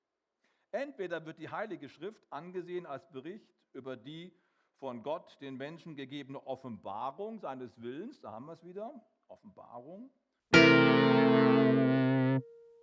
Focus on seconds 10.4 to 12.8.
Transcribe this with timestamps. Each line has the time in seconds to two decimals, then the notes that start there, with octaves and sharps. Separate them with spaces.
10.54 C3 E3 A3 A#4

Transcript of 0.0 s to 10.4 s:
Entweder wird die Heilige Schrift angesehen als Bericht über die von Gott den Menschen gegebene Offenbarung seines Willens, da haben wir es wieder, Offenbarung,